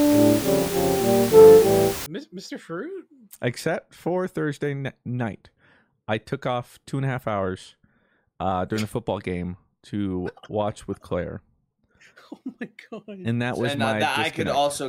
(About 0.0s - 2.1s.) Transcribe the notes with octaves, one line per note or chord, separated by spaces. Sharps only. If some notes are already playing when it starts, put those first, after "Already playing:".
Already playing: D4
A2 G3
F2 C#3 G3
F2 C#3 F3 G4
A#2 G3
G2 D3 F3 A4
A2 E3 G3 G4